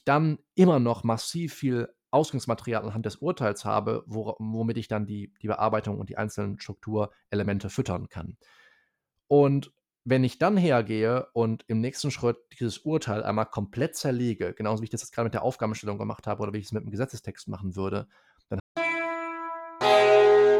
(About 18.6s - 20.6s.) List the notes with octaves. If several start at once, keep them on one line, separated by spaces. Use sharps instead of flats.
E4
B2 G#3 G#4